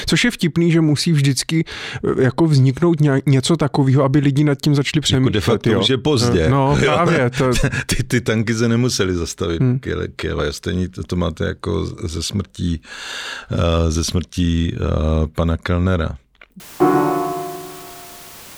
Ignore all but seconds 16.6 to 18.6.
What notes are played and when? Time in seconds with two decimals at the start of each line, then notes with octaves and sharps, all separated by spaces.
16.80 D3 D#3 F3 F#3 F4 F#4